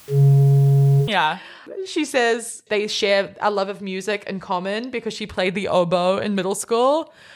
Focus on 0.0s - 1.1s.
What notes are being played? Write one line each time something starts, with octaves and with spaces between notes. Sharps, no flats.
C#3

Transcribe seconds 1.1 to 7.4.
yeah. She says they share a love of music in common because she played the oboe in middle school.